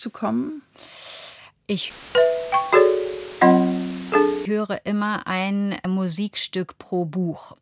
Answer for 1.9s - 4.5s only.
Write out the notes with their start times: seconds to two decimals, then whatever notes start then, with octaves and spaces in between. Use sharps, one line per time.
2.15 B4 E5
2.52 G5 C#6
2.73 F#4 G#4 A4 C#5 D5
3.41 F#3 C4 F4 D#5 F#5
4.12 D4 G#4 A4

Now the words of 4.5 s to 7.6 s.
höre immer ein Musikstück pro Buch.